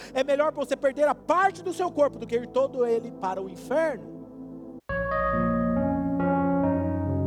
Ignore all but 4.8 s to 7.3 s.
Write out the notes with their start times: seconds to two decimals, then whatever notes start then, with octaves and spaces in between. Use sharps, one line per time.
4.89 A#1 C#5
5.11 D#5
5.33 A#2 F3
5.76 F2 C#4
6.20 F3 C#4
6.62 F#2 D#4
7.06 C#3 F#3